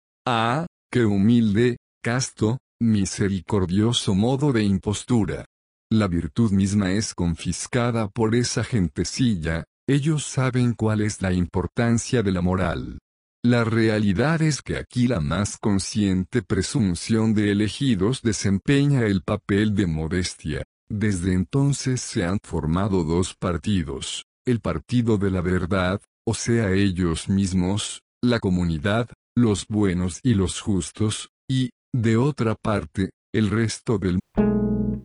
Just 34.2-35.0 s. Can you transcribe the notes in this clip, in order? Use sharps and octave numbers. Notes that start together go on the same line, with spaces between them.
B1 G#3 A3